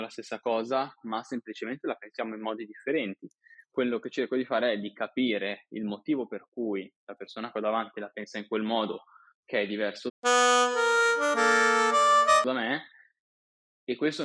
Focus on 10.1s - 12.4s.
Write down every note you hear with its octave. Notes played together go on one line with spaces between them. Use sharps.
B3
A#4
D4
A#3 A4
D5
D5 D#5